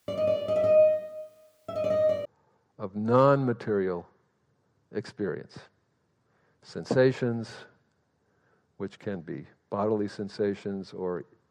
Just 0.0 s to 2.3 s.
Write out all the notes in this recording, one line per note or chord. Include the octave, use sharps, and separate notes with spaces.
D5
D#5
D5
D#5
E5
D#5
E5
D#5
D5
D#5
D5